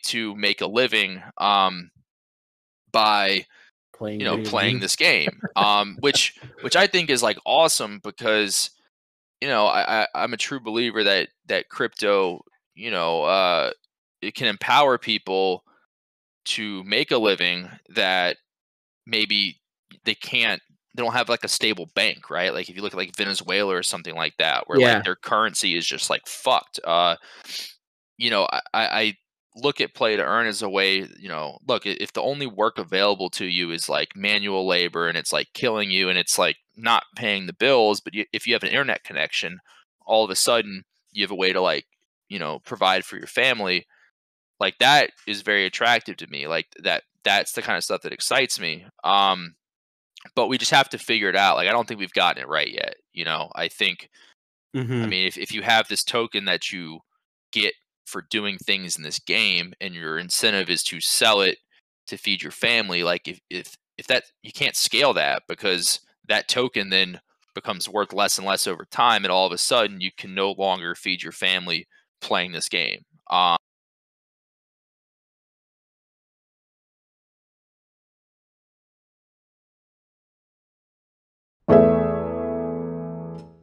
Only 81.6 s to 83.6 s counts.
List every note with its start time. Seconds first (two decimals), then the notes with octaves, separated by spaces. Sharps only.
81.68 E2 A3 G#4 B4 E5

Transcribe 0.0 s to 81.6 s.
to make a living um by playing you know playing this game um which which i think is like awesome because you know, I, I am a true believer that that crypto, you know, uh, it can empower people to make a living that maybe they can't they don't have like a stable bank, right? Like if you look at like Venezuela or something like that, where yeah. like their currency is just like fucked. Uh, you know, I, I look at play to earn as a way, you know, look, if the only work available to you is like manual labor and it's like killing you and it's like not paying the bills, but you, if you have an internet connection, all of a sudden you have a way to like, you know, provide for your family. Like that is very attractive to me. Like that that's the kind of stuff that excites me. Um but we just have to figure it out. Like I don't think we've gotten it right yet. You know, I think mm-hmm. I mean if, if you have this token that you get for doing things in this game and your incentive is to sell it to feed your family like if if if that you can't scale that because that token then becomes worth less and less over time and all of a sudden you can no longer feed your family playing this game um,